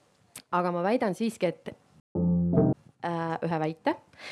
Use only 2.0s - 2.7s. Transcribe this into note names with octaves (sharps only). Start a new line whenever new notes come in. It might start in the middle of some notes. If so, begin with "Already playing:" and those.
F2
C3 D#3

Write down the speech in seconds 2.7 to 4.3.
äh, ühe väite.